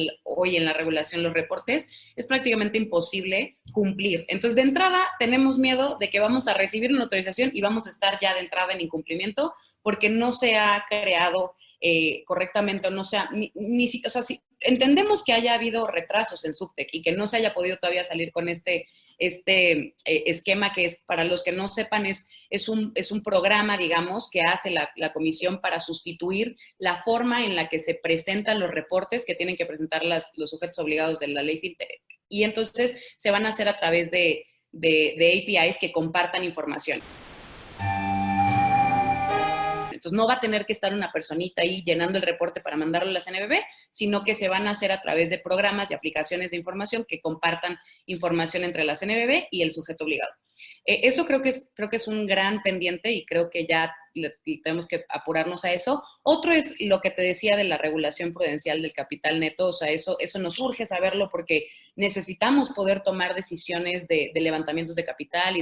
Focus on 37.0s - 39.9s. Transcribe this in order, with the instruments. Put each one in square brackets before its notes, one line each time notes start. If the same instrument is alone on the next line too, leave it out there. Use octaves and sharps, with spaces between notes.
[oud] G2 [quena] G5 [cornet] A5
[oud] F2 B2 [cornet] D4
[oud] D#3 D#5 [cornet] G#4